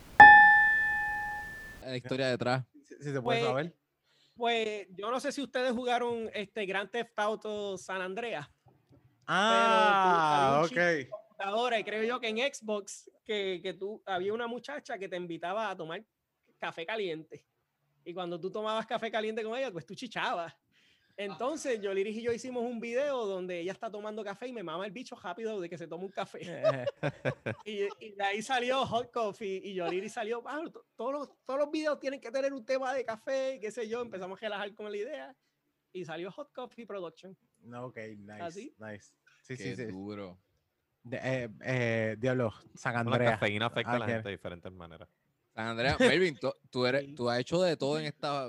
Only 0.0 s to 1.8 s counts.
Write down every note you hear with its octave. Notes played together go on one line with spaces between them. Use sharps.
G#5 A6